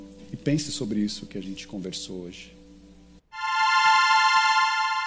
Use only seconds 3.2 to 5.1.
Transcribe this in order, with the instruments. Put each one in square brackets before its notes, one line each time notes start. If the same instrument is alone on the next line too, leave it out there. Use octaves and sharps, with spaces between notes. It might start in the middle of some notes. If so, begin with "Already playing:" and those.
[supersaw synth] A5 C6 F6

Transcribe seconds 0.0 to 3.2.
e pense sobre isso que a gente conversou hoje.